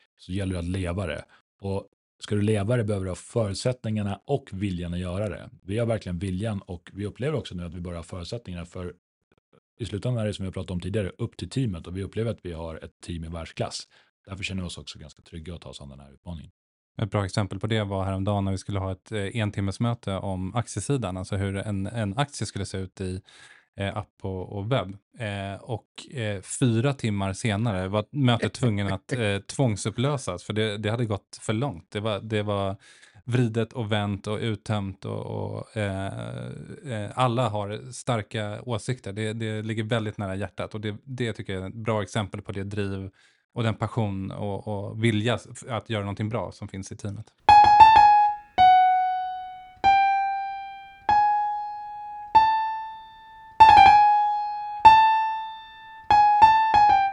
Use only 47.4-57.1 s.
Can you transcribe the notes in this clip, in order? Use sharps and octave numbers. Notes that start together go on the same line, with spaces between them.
G#5
G#5
A5
G#5
F#5
G5
G#5
A5
A5
G#5
G5
G#5
A5
G#5
A5
G#5
G5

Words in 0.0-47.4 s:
så gäller det att leva det. Och Ska du leva det behöver du ha förutsättningarna och viljan att göra det. Vi har verkligen viljan och vi upplever också nu att vi bara har förutsättningarna för i slutändan är det som vi har pratat om tidigare upp till teamet och vi upplever att vi har ett team i världsklass. Därför känner vi oss också ganska trygga att ta oss an den här utmaningen. Ett bra exempel på det var häromdagen när vi skulle ha ett eh, entimmesmöte om aktiesidan, alltså hur en, en aktie skulle se ut i eh, app och, och webb. Eh, och eh, fyra timmar senare var mötet tvungen att eh, tvångsupplösas för det, det hade gått för långt. Det var, det var vridet och vänt och uttömt och, och eh, eh, alla har starka åsikter. Det, det ligger väldigt nära hjärtat och det, det tycker jag är ett bra exempel på det driv och den passion och, och vilja att göra någonting bra som finns i teamet.